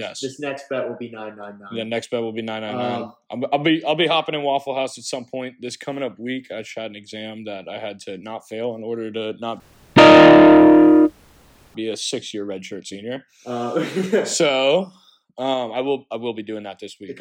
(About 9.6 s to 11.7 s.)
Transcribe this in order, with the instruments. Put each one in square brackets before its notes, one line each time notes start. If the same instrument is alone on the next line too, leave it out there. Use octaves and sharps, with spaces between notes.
[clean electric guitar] D#4 F4 A#4 D5 D#5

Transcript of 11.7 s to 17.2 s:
be a six year redshirt senior. Uh, So um, I will I will be doing that this the week.